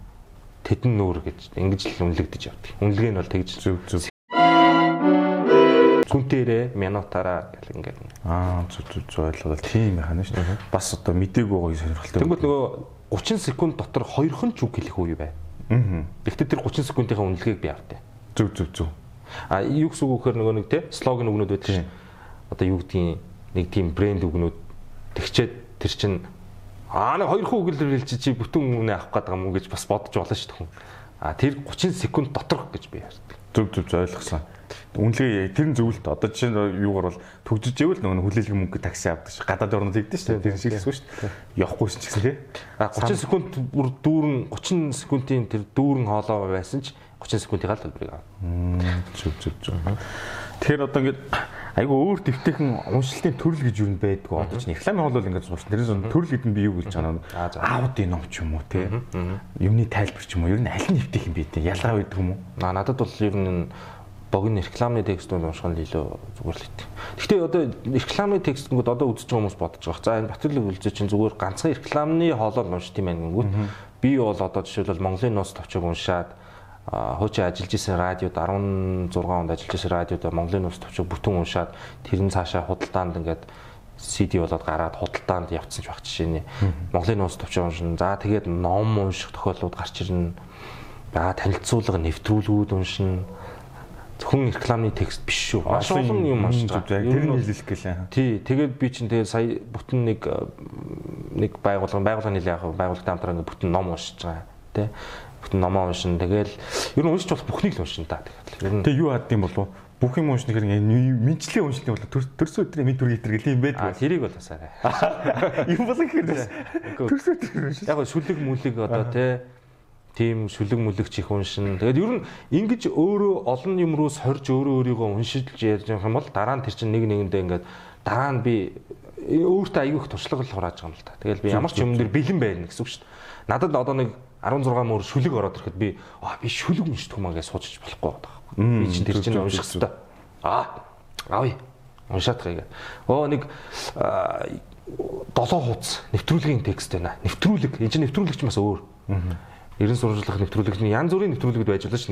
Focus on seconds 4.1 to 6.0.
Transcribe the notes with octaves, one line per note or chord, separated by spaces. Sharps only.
E3 C4 C#4 E4 F5 B5
F#3 D4
D#3 C4 E4 G4 B4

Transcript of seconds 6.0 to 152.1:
секундээрээ минутаараа гэл ингээд. Аа зүг зүг зүг ойлгоод тийм байна шүү дээ. Бас одоо мдэггүй гоё сонирхолтой. Тэнгүүд нөгөө 30 секунд дотор хоёрхан ч үг хэлэх үе бай. Аа. Гэхдээ тэр 30 секундынхаа үнэлгээг би авдаа. Зүг зүг зүг. А юу гэсэн үг гэхээр нөгөө нэг те слоган үгнүүд байдаг шин. Одоо юу гэдгийг нэг тийм брэнд үгнүүд тэгчээд тэр чин аа нэг хоёр хүү үгэлэр хэлчих чи бүтэн үнэ авах гэдэг юм уу гэж бас бодож болно шүү дээ хүн. А тэр 30 секунд доторх гэж би ярьдаг. Зүг зүг ойлгосон. Үнэлгээ тэр нь зөвлөлт. Одоо жишээ нь юугаар бол төгжиж ивэл нөгөө хүлээлгийн мөнгө такси авдаг ш. Гадаад орнод хийдэж ш. Тэр шиг шүү дээ. Явахгүйсэн ч гэсэн тий. А 30 секунд бүр дүүрэн 30 секундын тэр дүүрэн хоолоо байсан ч 30 секундын гал төлбөрийг авна. Зүг зүг зүг. Тэгэхээр одоо ингээд айгу өөр дэвтэйхэн уншилтын төрөл гэж юу байдгүй одоо чинь рекламын хол бол ингээд суурч. Тэрээс төрөл гэдэг нь би юу гэж байна. Аа, за. Аудио ном ч юм уу тий. Юмны тайлбар ч юм уу. Ер нь аль нь юм бэ тий. Ялгаа байдаг юм уу? А надад бол ер нь богино рекламны текстүүд унших нь илүү зүгээр л идэв. Гэхдээ одоо рекламны текстүүд одоо үзэж байгаа хүмүүс бодож байгаа. За энэ Батөрлөг үлзээ чинь зүгээр ганцхан рекламны хоолоор уншд юм байна гингүүт. Би бол одоо жишээлбэл Монголын нууц товчог уншаад хуучин ажиллаж исэн радиод 16 онд ажиллаж исэн радиод Монголын нууц товчог бүтэн уншаад тэр нь цаашаа худалдаанд ингээд CD болоод гараад худалдаанд явцсан ч баг жишээ нэ. Монголын нууц товчог уншин. За тэгээд ном унших тохиолдлууд гарч ирнэ. За танилцуулга нэвтрүүлгүүд уншин зөвхөн рекламны текст биш шүү. Маш олон юм уншиж байгаа. Тэр нь хэлэх гэлээ. Тий, тэгээд би чинь тэгээд сая бүтэн нэг э, нэг байгууллага байгууллагын нэлээ яг байгууллагын хамтраа бүтэн ном уншиж байгаа. Тэ. Бүтэн номоо уншин. Тэгэл ер нь уншиж болох бүхнийг л уншин та. Нь Тэгээ юу хаад юм болов? Бүх юм унших гэхээр мэдчлээ уншилтын бол төрсөн өдрийн мэд дүр гитэр гэл юм байдаг. тэрийг бол асаарай. Юм болон гэхээр төрсөн өдрийн унших. Яг шүлэг мүлэг одоо тэ тийм шүлэг мүлэгч их уншин. Тэгээд ер нь ингэж өөрөө олон юм руу сорж өөрөө өөрийгөө уншиж явах юм бол дараа нь тэр чинь нэг нэгэндээ ингээд дараа нь би өөртөө аягүй их туршлага л хурааж байгаа юм л та. Тэгэл би ямар ч юм дээр бэлэн байна гэсэн үг шүү дээ. Надад одоо нэг 16 мөр шүлэг ороод ирэхэд би аа би шүлэг уншдаг юмаа гэж суучиж болохгүй байгаа. Би чинь тэр чинь унших хэрэгтэй. Аа аавь уншаад байгаа. Оо нэг аа, долоо хуудас нэвтрүүлгийн текст байна. Нэвтрүүлэг. Энэ чинь нэвтрүүлэг ч бас өөр. Ерэн сурвалжлах нэвтрүүлэгний янз бүрийн нэвтрүүлэгд байж болно ш.